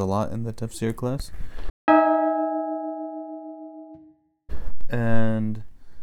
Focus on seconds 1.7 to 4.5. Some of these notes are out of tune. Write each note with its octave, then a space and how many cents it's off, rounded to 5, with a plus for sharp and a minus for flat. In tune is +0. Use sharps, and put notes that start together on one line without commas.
D#4 +5 E5 -30 G#5 -15